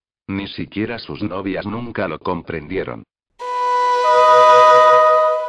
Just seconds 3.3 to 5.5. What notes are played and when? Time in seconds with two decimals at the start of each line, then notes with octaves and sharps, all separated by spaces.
3.46 B4
4.05 D#5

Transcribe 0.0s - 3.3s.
Ni siquiera sus novias nunca lo comprendieron.